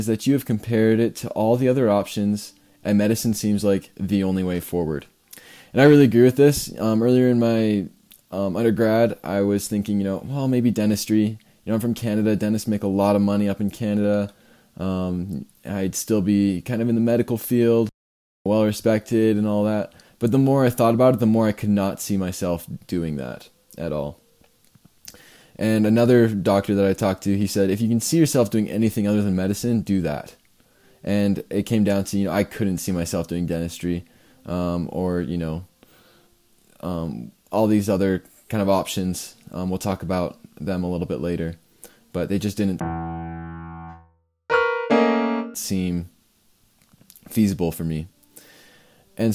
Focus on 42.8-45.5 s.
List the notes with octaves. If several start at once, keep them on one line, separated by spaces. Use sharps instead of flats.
E2
A#4 B4 C#6 F6
A3 A#3 C#4 A#4 D#5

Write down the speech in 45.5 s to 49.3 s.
seem feasible for me. And